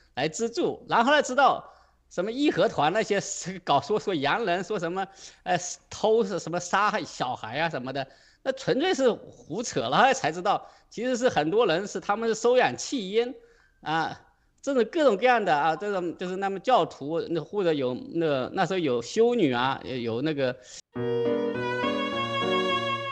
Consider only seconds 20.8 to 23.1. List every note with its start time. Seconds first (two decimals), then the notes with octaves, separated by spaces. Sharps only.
20.96 B2 A#4
21.25 G#3 B3 D4
21.54 B2 B4
21.83 G#3 B3 D4 C#5
22.12 A#2
22.41 F#3 A#3 D4 F#4
22.69 A#2